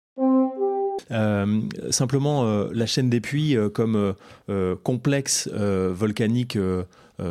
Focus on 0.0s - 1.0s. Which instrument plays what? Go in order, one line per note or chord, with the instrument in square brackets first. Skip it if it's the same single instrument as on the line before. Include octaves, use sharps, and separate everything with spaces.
[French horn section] C4
G4